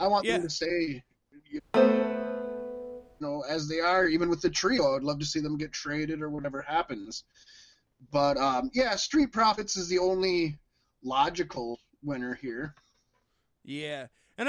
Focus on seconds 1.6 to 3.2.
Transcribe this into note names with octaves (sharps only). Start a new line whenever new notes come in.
A3 B3 C5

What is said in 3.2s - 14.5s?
know, as they are. Even with the trio, I'd love to see them get traded or whatever happens. But um, yeah, Street Profits is the only logical winner here. Yeah. And